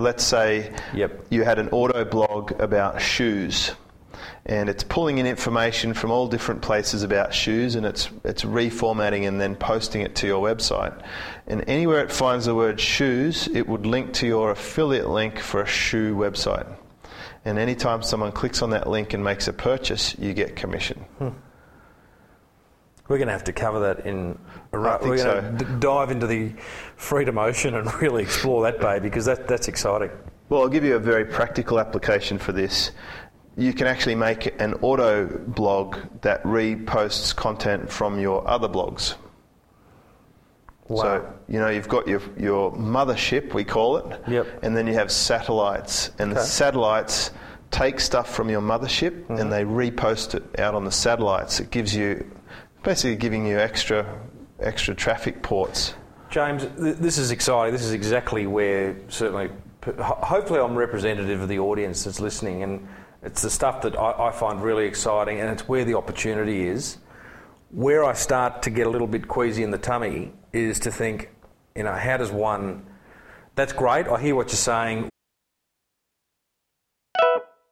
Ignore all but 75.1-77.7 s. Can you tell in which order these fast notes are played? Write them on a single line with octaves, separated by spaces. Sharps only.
F#5 E5 B4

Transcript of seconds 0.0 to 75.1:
let's say Yep. you had an auto blog about shoes. And it's pulling in information from all different places about shoes, and it's it's reformatting and then posting it to your website. And anywhere it finds the word shoes, it would link to your affiliate link for a shoe website. And anytime someone clicks on that link and makes a purchase, you get commission. Hmm. We're going to have to cover that in. Think we're going so. to d- dive into the Freedom Ocean and really explore that bay because that that's exciting. Well, I'll give you a very practical application for this. You can actually make an auto blog that reposts content from your other blogs. Wow. So, you know, you've got your, your mothership, we call it, Yep. and then you have satellites. And the satellites take stuff from your mothership Mm-hmm. and they repost it out on the satellites. It gives you, basically giving you extra, extra traffic ports. James, th- this is exciting. This is exactly where certainly, hopefully, I'm representative of the audience that's listening, and it's the stuff that I, I find really exciting, and it's where the opportunity is. Where I start to get a little bit queasy in the tummy is to think, you know, how does one? That's great. I hear what you're saying.